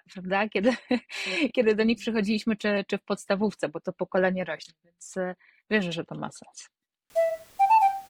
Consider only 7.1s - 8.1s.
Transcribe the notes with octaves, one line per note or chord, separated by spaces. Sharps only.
E5
G5
A5
G5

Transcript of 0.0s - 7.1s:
prawda? Kiedy, kiedy do nich przychodziliśmy, czy, czy w podstawówce, bo to pokolenie rośnie, więc wierzę, że to ma sens.